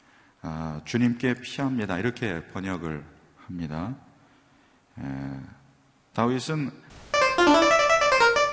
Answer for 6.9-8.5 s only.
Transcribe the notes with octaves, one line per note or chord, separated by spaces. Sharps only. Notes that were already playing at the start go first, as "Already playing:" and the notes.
D5
C5
F4
D4
E4
D5
E5
D5
E5
D5
C5
A#4
D5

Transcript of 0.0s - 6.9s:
아, 주님께 피합니다. 이렇게 번역을 합니다. 다윗은